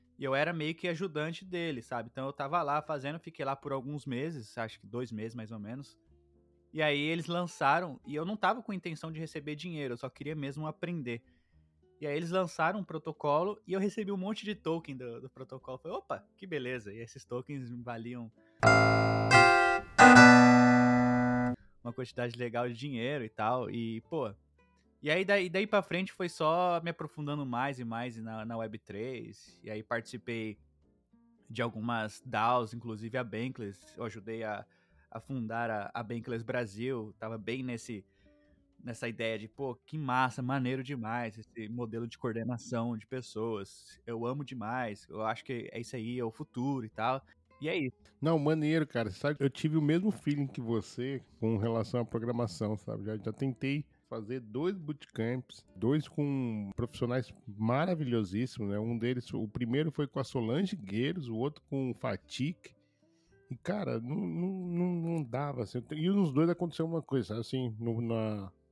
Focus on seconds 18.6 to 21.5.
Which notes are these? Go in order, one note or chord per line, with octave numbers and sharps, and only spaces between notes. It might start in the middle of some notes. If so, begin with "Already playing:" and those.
A1 F5
F4 G4 C5
D#3 B3 C4 D4
B2 B4 D5 A5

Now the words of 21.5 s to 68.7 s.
uma quantidade legal de dinheiro e tal. E, pô. E aí daí, daí pra frente foi só me aprofundando mais e mais na, na Web3. E aí participei de algumas DAOs, inclusive a Bankless. Eu ajudei a, a fundar a, a Bankless Brasil, tava bem nesse nessa ideia de, pô, que massa, maneiro demais esse modelo de coordenação de pessoas. Eu amo demais, eu acho que é isso aí, é o futuro e tal. E é isso. Não, maneiro, cara. Sabe, eu tive o mesmo feeling que você com relação à programação, sabe? Já, já tentei fazer dois bootcamps, dois com profissionais maravilhosíssimos, né? Um deles, o primeiro foi com a Solange Gueiros, o outro com o Fatik. E, cara, não, não, não, dava, assim. E nos dois aconteceu uma coisa, assim, no, na